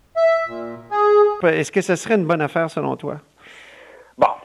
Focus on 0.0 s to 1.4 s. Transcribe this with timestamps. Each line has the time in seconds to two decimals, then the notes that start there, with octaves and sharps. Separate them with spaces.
0.16 E5
0.47 A#2
0.91 G#4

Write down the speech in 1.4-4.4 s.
Est-ce que ce serait une bonne affaire, selon toi? Bon,